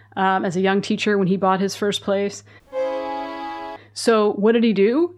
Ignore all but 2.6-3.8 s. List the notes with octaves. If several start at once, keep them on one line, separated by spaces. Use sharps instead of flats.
C#4 E4 G#4 C5